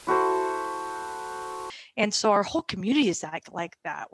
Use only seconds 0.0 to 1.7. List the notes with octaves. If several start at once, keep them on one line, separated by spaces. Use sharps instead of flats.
E4 F#4 A4 C5